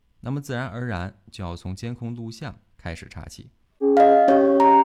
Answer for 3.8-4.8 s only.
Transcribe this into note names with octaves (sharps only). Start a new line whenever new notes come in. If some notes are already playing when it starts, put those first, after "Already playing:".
Already playing: C#4 G#4
F5
D#5
C#4 G4 C#5
A#5